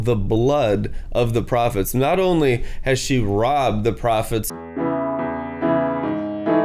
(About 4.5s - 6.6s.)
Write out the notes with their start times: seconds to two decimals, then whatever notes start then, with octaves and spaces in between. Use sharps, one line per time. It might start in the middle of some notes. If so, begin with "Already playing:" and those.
Already playing: E2
4.76 C#3 E3 B3 E4
5.19 E2
5.61 C#3 E3 B3 E4
6.03 G#2
6.46 E3 A3 D#4